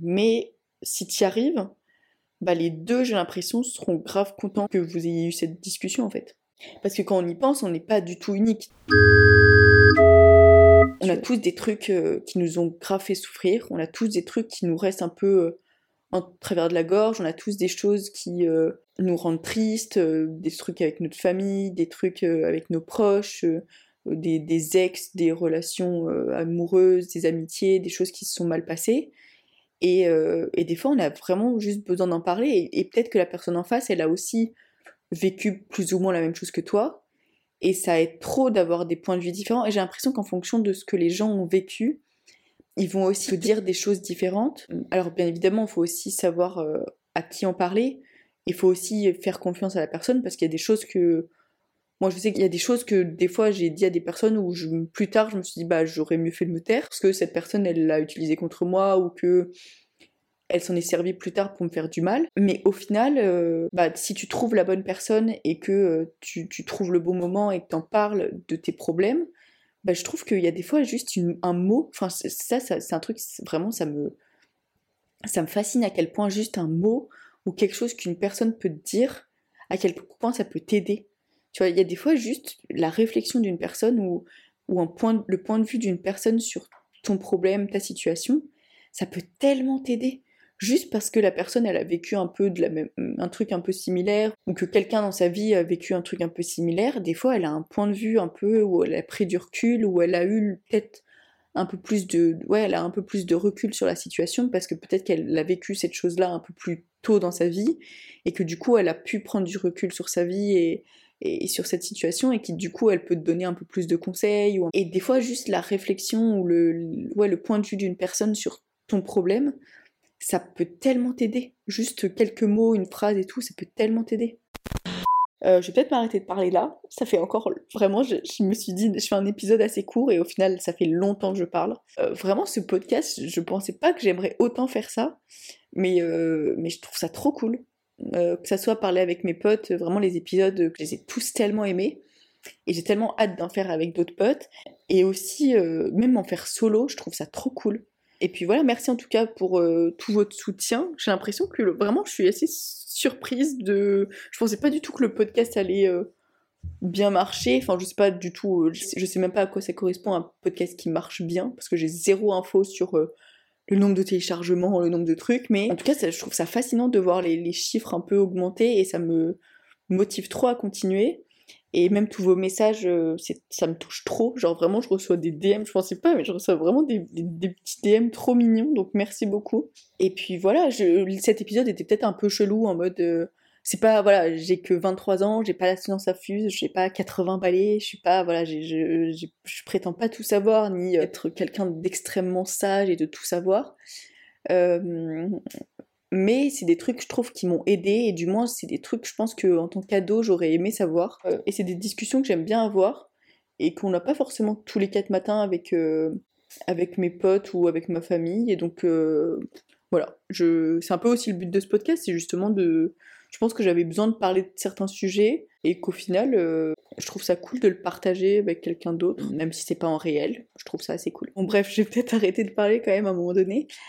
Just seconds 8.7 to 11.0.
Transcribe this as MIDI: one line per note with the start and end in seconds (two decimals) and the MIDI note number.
8.91 9.90 41
8.91 9.90 44
8.91 9.90 68
8.91 9.90 91
8.91 9.90 92
9.97 10.81 41
9.97 10.81 68
9.97 10.81 76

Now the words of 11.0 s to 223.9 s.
On a tous des trucs euh, qui nous ont grave fait souffrir, on a tous des trucs qui nous restent un peu euh, en travers de la gorge, on a tous des choses qui euh, nous rendent tristes, des trucs avec notre famille, des trucs avec nos proches, des, ex, des relations euh, amoureuses, des amitiés, des choses qui se sont mal passées. Euh, et, des fois, on a vraiment juste besoin d'en parler. Et, peut-être que la personne en face, elle a aussi vécu plus ou moins la même chose que toi. Et ça aide trop d'avoir des points de vue différents. Et j'ai l'impression qu'en fonction de ce que les gens ont vécu, ils vont aussi dire des choses différentes. Alors bien évidemment, il faut aussi savoir euh, à qui en parler. Il faut aussi faire confiance à la personne parce qu'il y a des choses que moi, je sais qu'il y a des choses que des fois j'ai dit à des personnes où plus tard je me suis dit bah j'aurais mieux fait de me taire parce que cette personne elle l'a utilisé contre moi ou que elle s'en est servie plus tard pour me faire du mal. Mais au final, euh, bah, si tu trouves la bonne personne et que euh, tu, trouves le bon moment et que t'en parles de tes problèmes, bah, je trouve qu'il y a des fois juste un mot, enfin ça, ça c'est un truc, vraiment ça me, ça me fascine à quel point juste un mot ou quelque chose qu'une personne peut te dire, à quel point ça peut t'aider. Tu vois, il y a des fois juste la réflexion d'une personne ou, ou un point, le point de vue d'une personne sur ton problème, ta situation, ça peut tellement t'aider. Juste parce que la personne, elle a vécu un peu de la même, un truc un peu similaire, ou que quelqu'un dans sa vie a vécu un truc un peu similaire, des fois, elle a un point de vue un peu où elle a pris du recul, où elle a eu peut-être un peu plus de, ouais, elle a un peu plus de recul sur la situation parce que peut-être qu'elle a vécu cette chose-là un peu plus tôt dans sa vie et que du coup, elle a pu prendre du recul sur sa vie et, et, sur cette situation et qui du coup elle peut te donner un peu plus de conseils et des fois juste la réflexion ou le, ouais, le point de vue d'une personne sur ton problème ça peut tellement t'aider juste quelques mots une phrase et tout ça peut tellement t'aider Euh, je vais peut-être m'arrêter de parler là. Ça fait encore vraiment, je, me suis dit, je fais un épisode assez court et au final, ça fait longtemps que je parle. Euh, vraiment, ce podcast, je pensais pas que j'aimerais autant faire ça, mais euh, mais je trouve ça trop cool. Que ça soit parler avec mes potes, vraiment les épisodes, que je les ai tous tellement aimés. Et j'ai tellement hâte d'en faire avec d'autres potes. Et aussi, même en faire solo, je trouve ça trop cool. Et puis voilà, merci en tout cas pour tout votre soutien. J'ai l'impression que vraiment, je suis assez surprise de. Je pensais pas du tout que le podcast allait euh, bien marcher. Enfin, je sais pas du tout. Euh, je sais, même pas à quoi ça correspond un podcast qui marche bien parce que j'ai zéro info sur euh, le nombre de téléchargements, le nombre de trucs. Mais en tout cas, je trouve ça fascinant de voir les, chiffres un peu augmenter et ça me motive trop à continuer. Et même tous vos messages, euh, ça me touche trop. Genre vraiment, je reçois des DM, je pensais pas, mais je reçois vraiment des, petits DM trop mignons. Donc merci beaucoup. Et puis voilà, cet épisode était peut-être un peu chelou en mode. Euh, c'est pas, voilà, j'ai que 23 ans, j'ai pas la science à fuse, j'ai pas 80 balais, je suis pas, voilà, je, je prétends pas tout savoir, ni être quelqu'un d'extrêmement sage et de tout savoir. Mais c'est des trucs je trouve qui m'ont aidé et du moins c'est des trucs je pense que en tant qu'ado j'aurais aimé savoir euh, et c'est des discussions que j'aime bien avoir et qu'on n'a pas forcément tous les quatre matins avec euh, avec mes potes ou avec ma famille et donc euh, voilà je c'est un peu aussi le but de ce podcast c'est justement de je pense que j'avais besoin de parler de certains sujets et qu'au final, euh, je trouve ça cool de le partager avec quelqu'un d'autre, même si c'est pas en réel. Je trouve ça assez cool. Bon, bref, je vais peut-être arrêter de parler quand même à un moment donné.